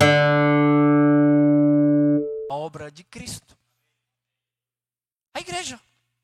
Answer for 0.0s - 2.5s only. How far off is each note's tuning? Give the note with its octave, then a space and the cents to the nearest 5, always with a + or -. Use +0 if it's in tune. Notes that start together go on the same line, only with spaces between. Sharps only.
D3 +0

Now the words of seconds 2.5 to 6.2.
obra de Cristo. A igreja.